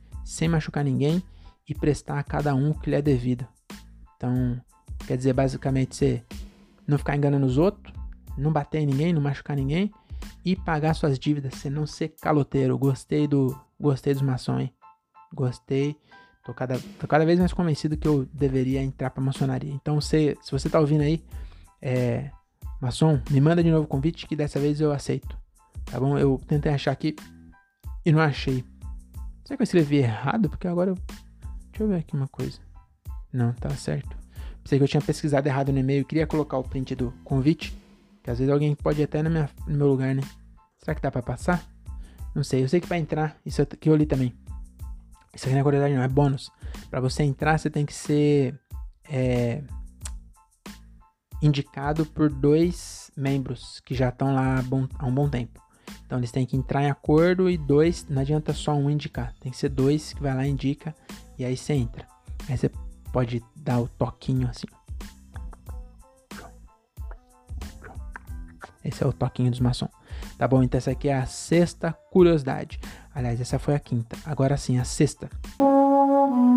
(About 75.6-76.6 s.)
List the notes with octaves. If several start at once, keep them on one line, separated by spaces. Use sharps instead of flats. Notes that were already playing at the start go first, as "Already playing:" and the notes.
Already playing: C#4
B3